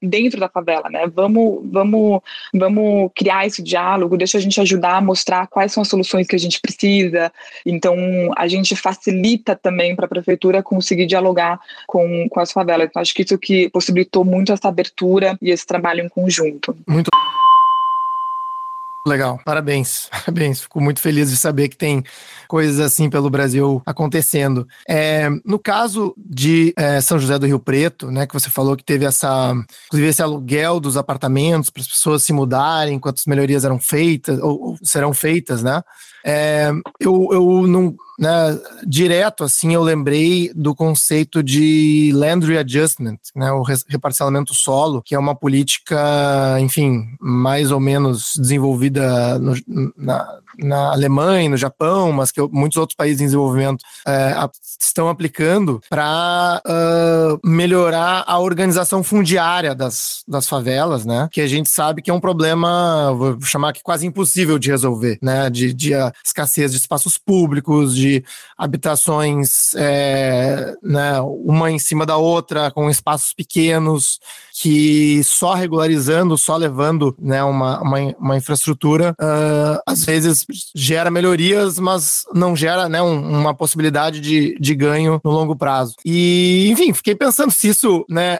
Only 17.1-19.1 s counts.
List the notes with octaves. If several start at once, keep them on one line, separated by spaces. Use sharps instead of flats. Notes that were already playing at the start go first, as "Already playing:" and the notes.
C6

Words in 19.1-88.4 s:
legal, parabéns, parabéns. Fico muito feliz de saber que tem coisas assim pelo Brasil acontecendo. É, no caso de é, São José do Rio Preto, né, que você falou que teve essa, inclusive esse aluguel dos apartamentos para as pessoas se mudarem enquanto as melhorias eram feitas, ou, serão feitas, né? É, eu, eu não, né, direto assim, eu lembrei do conceito de land readjustment, né, o reparcelamento solo, que é uma política, enfim, mais ou menos desenvolvida no, na, na Alemanha, no Japão, mas que muitos outros países em desenvolvimento é, estão aplicando para uh, melhorar a organização fundiária das, das favelas, né? Que a gente sabe que é um problema, vou chamar que quase impossível de resolver, né? De, de escassez de espaços públicos, de habitações, é, né? Uma em cima da outra, com espaços pequenos, que só regularizando, só levando, né? Uma, uma, uma infraestrutura, uh, às vezes gera melhorias, mas não gera né, um, uma possibilidade de, de ganho no longo prazo. E, enfim, fiquei pensando se isso né,